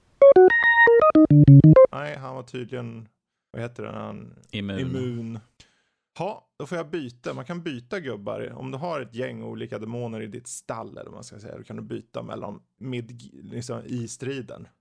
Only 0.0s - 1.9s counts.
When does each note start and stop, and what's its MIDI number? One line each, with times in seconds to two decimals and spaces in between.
0.22 0.32 73
0.36 0.48 66
0.50 0.63 82
0.64 0.86 82
0.87 0.99 70
1.02 1.10 75
1.15 1.25 63
1.31 1.44 50
1.48 1.60 49
1.64 1.73 51
1.76 1.85 72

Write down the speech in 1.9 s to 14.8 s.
Nej, han var tydligen, vad heter den, han, Immun. immun. Ja, då får jag byta. Man kan byta gubbar. Om du har ett gäng olika demoner i ditt stall eller vad man ska säga, då kan du byta mellan mid, liksom i striden.